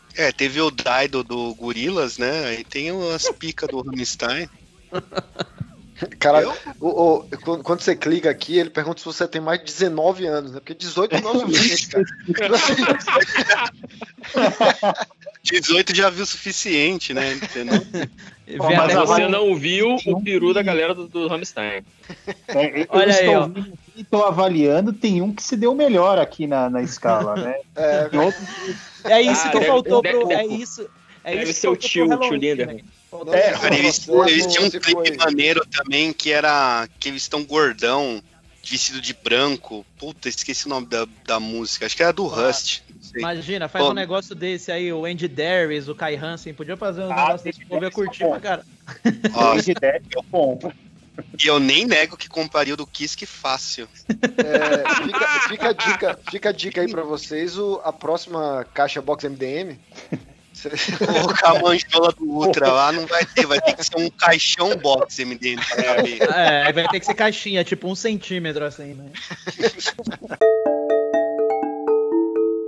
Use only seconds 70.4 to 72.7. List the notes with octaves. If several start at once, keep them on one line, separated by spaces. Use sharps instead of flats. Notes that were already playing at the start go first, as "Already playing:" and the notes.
A4 E5
D4 D5
A4 E5
D4 E5
A4
G5
D4
A4 A5
E4
A4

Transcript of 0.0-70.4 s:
É, teve o Daido do Gorilas, né? Aí tem as picas do Rammstein. Cara, o- o- quando, você clica aqui, ele pergunta se você tem mais de 19 anos, né? Porque 18 é nosso limite, cara. 18 já viu o suficiente, né? Entendeu? Mas você não viu o peru da galera do, do Rammstein. É, eu Olha aí, estou ó. estou avaliando, tem um que se deu melhor aqui na, na escala, né? É, É isso Ah, que faltou deve- pro. É isso. É deve isso ser o tio, o tio velho. É, Cara, eles, eles tinham um clipe maneiro também que era que eles estão gordão, vestido de branco. Puta, esqueci o nome da, da música. Acho que era do Rust. não sei. Imagina, faz Pô, um negócio desse aí, o Andy Darius, o Kai Hansen, podia fazer um Ah, negócio desse, povo ia curtir pra cara. ó, Esse ideia é bom. E eu nem nego que compraria o do Kiss que fácil. É, fica, fica a dica, fica a dica aí pra vocês, o, a próxima caixa box MDM. Colocar a manjola do Ultra lá não vai ter, vai ter que ser um caixão box MDM caber. É, vai ter que ser caixinha, tipo um centímetro assim, né?